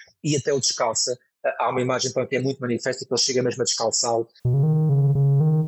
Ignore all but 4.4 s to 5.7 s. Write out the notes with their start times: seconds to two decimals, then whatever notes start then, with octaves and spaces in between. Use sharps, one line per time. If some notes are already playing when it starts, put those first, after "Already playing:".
4.45 B2
4.54 C#3
4.63 D#3
4.89 C#3
5.15 C#3
5.40 D#3